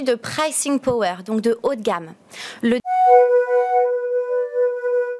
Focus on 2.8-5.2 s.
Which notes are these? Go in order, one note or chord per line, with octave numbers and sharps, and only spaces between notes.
F#5
B4
B4
F#5
B4
B4
B4
D5
B4
B4
B4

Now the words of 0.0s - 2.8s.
de pricing power, donc de haut de gamme. Le